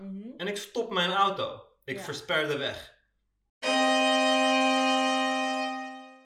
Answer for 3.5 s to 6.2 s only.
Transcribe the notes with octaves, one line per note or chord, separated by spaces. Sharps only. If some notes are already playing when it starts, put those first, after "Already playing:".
C4 D#5